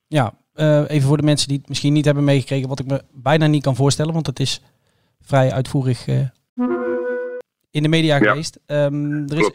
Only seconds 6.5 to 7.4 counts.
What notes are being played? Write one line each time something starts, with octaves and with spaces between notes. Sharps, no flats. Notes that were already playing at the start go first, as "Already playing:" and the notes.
B3
F4
B4